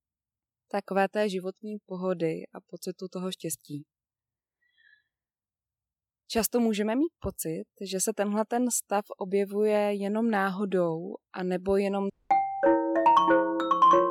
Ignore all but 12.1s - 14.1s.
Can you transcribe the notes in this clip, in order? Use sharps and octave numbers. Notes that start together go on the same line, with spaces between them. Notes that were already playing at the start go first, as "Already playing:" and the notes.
G5
E4 A#4 C#5
E5
A#5
C#6
E4 G#4 C5
E6
C#6
C6
F4 A#4 C#5 C#6